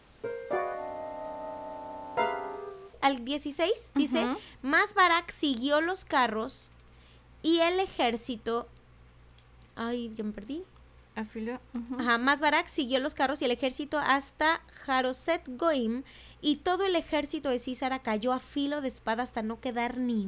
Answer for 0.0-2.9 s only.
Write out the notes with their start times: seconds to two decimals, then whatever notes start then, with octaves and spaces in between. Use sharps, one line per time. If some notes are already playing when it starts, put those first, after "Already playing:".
0.24 A#4 C5
0.51 F#4 G#4 B4 D5 D#5 F5 G#5
0.77 F#2 C4 D4
2.17 B3 G4 G#4 B4 E5 F5 A#5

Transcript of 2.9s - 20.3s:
Al 16, dice, más Barak siguió los carros y el ejército... Ay, ya me perdí. Afiló. Ajá, más Barak siguió los carros y el ejército hasta Jaroset Goim y todo el ejército de Císara cayó a filo de espada hasta no quedar ni